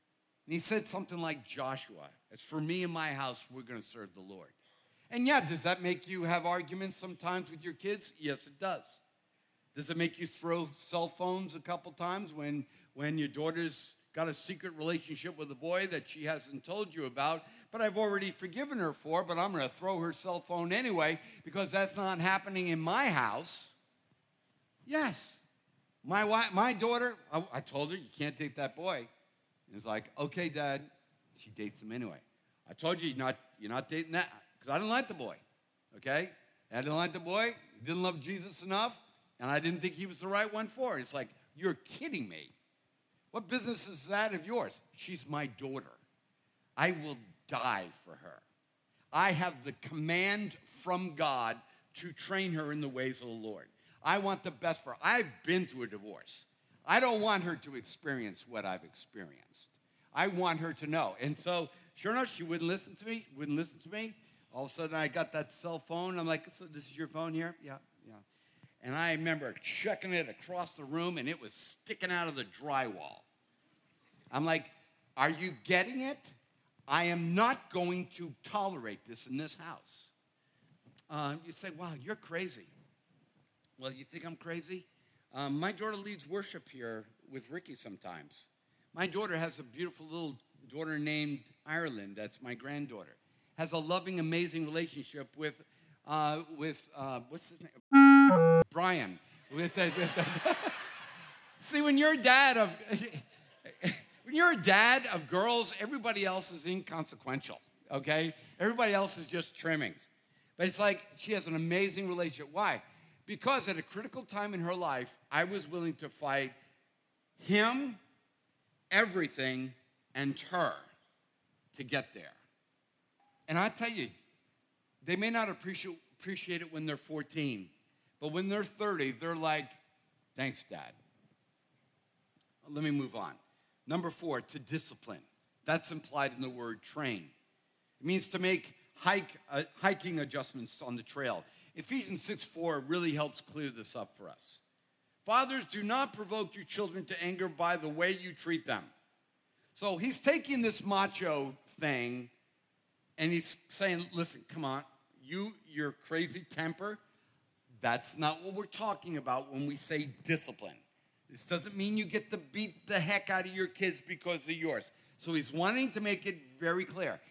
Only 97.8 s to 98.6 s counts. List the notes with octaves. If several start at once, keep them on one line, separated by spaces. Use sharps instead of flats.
C#4
F#3
E3